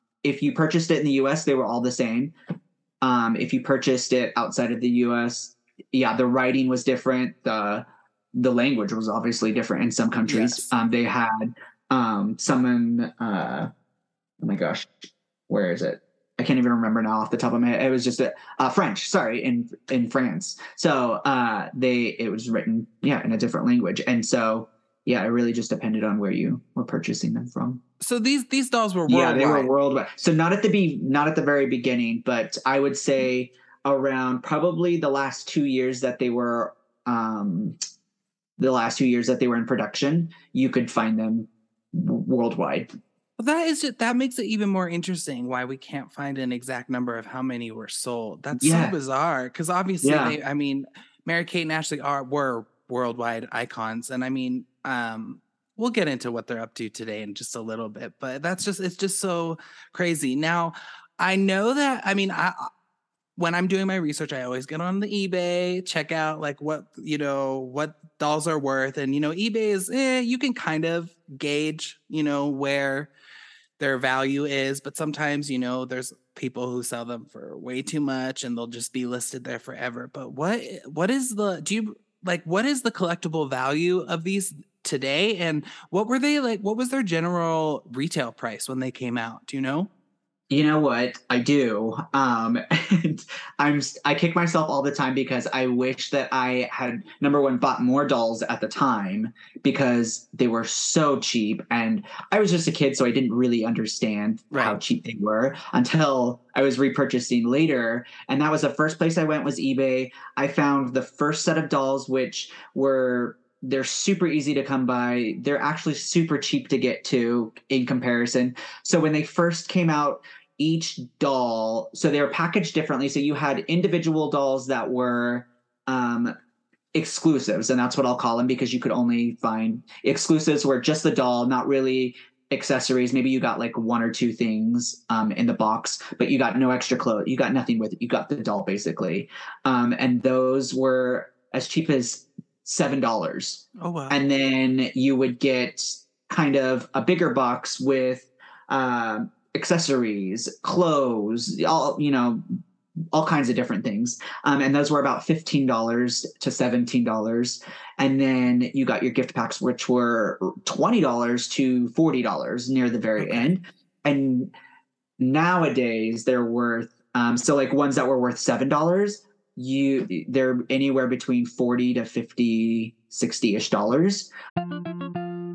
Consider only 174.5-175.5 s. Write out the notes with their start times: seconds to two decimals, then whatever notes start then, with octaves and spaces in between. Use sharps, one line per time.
174.57 F3 F4 F5
174.71 D4 D5
174.85 F3 E4 E5
175.01 C#4 C#5
175.15 F3 F4 F5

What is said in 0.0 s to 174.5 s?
if you purchased it in the US, they were all the same. Um, if you purchased it outside of the US, yeah, the writing was different. The the language was obviously different in some countries. Yes. Um, they had um, someone. Uh, oh my gosh, where is it? I can't even remember now off the top of my head. It was just a uh, French, sorry, in in France. So uh, they it was written, yeah, in a different language, and so yeah, it really just depended on where you were purchasing them from. So these these dolls were Yeah, they were worldwide. So not at the be not at the very beginning, but I would say around probably the last two years that they were um the last two years that they were in production, you could find them worldwide. Well, that is just, that makes it even more interesting why we can't find an exact number of how many were sold. That's Yeah. so bizarre because obviously, Yeah. they, I mean, Mary Kate and Ashley are were worldwide icons, and I mean, um, we'll get into what they're up to today in just a little bit. But that's just it's just so crazy. Now, I know that I mean, I when I'm doing my research, I always get on the eBay, check out like what you know what dolls are worth, and you know eBay is eh, you can kind of gauge you know where their value is, but sometimes you know there's people who sell them for way too much, and they'll just be listed there forever. But what what is the do you like what is the collectible value of these today, and what were they like? What was their general retail price when they came out? Do you know? You know what? I do. Um, I'm I kick myself all the time because I wish that I had number one bought more dolls at the time because they were so cheap and I was just a kid so I didn't really understand how cheap they were until I was repurchasing later and that was the first place I went was eBay. I found the first set of dolls which were they're super easy to come by. They're actually super cheap to get to in comparison. So when they first came out, each doll, so they were packaged differently. So you had individual dolls that were um, exclusives, and that's what I'll call them because you could only find exclusives were just the doll, not really accessories. Maybe you got like one or two things um, in the box, but you got no extra clothes. You got nothing with it. You got the doll basically, um, and those were as cheap as seven dollars Oh wow! and then you would get kind of a bigger box with um accessories, clothes, all you know, all kinds of different things. Um, and those were about fifteen dollars to seventeen dollars. And then you got your gift packs, which were twenty dollars to forty dollars near the very end. And nowadays they're worth um, so like ones that were worth seven dollars you they're anywhere between 40 to 50 60ish dollars